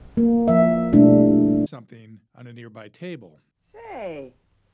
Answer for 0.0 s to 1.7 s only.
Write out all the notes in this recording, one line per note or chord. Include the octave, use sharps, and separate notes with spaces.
A#3
F3 E5
B2 G3 A3 D4 E4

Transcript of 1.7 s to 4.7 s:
something on a nearby table. Say,